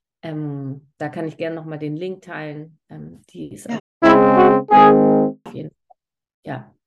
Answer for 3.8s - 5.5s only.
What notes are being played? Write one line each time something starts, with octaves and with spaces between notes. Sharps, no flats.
C#3 G#3 C4 E4
F#4
D#3 G#3 C4 G#4